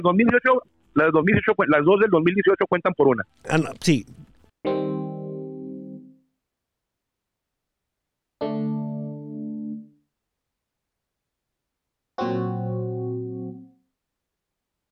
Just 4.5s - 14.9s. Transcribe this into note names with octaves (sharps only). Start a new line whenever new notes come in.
D#3 G3 C4
D3 A3 D4
A#2 F#3 C4 F#4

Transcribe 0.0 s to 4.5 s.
2018, la del 2018, las dos del 2018 cuentan por una. Ah, no, sí,